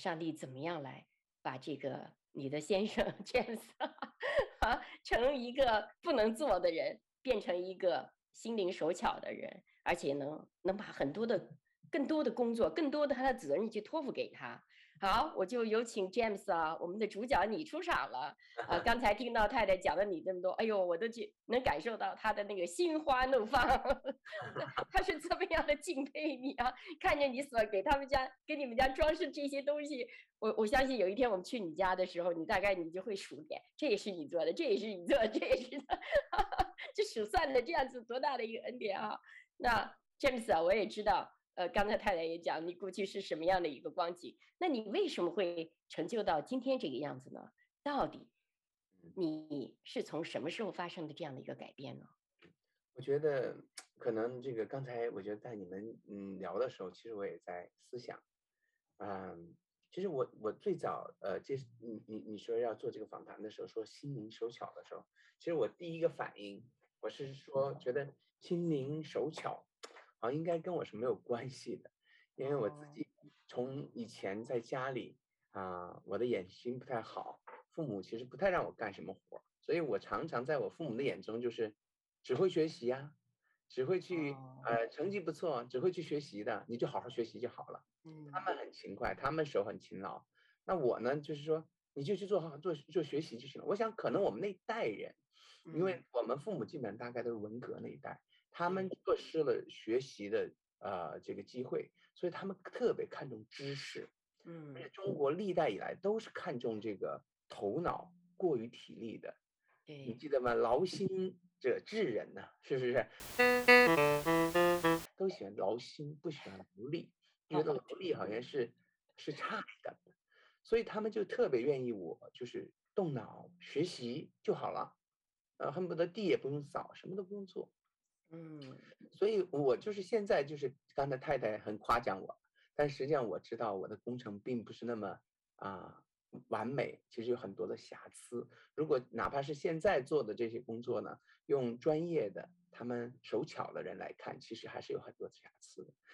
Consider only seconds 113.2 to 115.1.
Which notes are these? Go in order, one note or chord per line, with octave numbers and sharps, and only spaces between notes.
B3
B3
E3
D3
E3
F3
E3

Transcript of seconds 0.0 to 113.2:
上帝怎么样来把这个你的先生卷色啊，从一个不能做的人变成一个心灵手巧的人，而且能能把很多的。更多的工作，更多的他的责任去托付给他。好，我就有请 James 啊，我们的主角你出场了。啊，刚才听到太太讲了你这么多，哎呦，我都觉能感受到他的那个心花怒放。他是这么样的敬佩你啊！看见你所给他们家、给你们家装饰这些东西，我我相信有一天我们去你家的时候，你大概你就会数点，这也是你做的，这也是你做的，这也是，这数算的这样子多大的一个恩典啊！那 James 啊，我也知道。呃，刚才太太也讲，你过去是什么样的一个光景？那你为什么会成就到今天这个样子呢？到底你是从什么时候发生的这样的一个改变呢？我觉得可能这个刚才我觉得在你们嗯聊的时候，其实我也在思想，嗯，其实我我最早呃接你你你说要做这个访谈的时候，说心灵手巧的时候，其实我第一个反应我是说觉得心灵手巧。啊，应该跟我是没有关系的，因为我自己从以前在家里啊，我的眼睛不太好，父母其实不太让我干什么活，所以我常常在我父母的眼中就是只会学习呀，只会去呃成绩不错，只会去学习的，你就好好学习就好了。他们很勤快，他们手很勤劳，那我呢就是说你就去做好做做学习就行了。我想可能我们那一代人，因为我们父母基本上大概都是文革那一代。他们错失了学习的呃这个机会，所以他们特别看重知识，嗯，而且中国历代以来都是看重这个头脑过于体力的，对，你记得吗？劳心者治人呐，是不是？